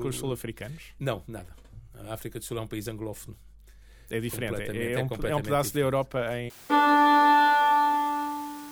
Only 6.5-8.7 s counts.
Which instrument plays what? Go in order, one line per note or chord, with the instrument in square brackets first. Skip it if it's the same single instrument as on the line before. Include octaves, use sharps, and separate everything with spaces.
[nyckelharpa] D4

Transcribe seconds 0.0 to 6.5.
com os sul-africanos? Não, nada. A África do Sul é um país anglófono. É diferente. É, é, um, é um pedaço da Europa em.